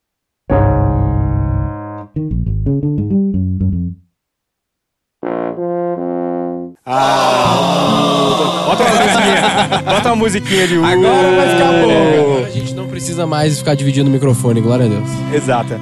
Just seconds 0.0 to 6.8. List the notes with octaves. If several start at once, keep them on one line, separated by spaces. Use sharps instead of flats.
G1 C2 G#2 C#5
D#3
A#1
G#1
C#3
D3
G#2
G3
F#2
F#2
F2
A#1
F3
F2